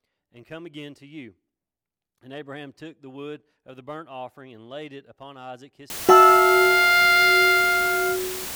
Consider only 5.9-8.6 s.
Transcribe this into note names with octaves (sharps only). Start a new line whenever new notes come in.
F#4 E5 F5 A5 E6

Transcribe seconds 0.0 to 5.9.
and come again to you. And Abraham took the wood of the burnt offering and laid it upon Isaac his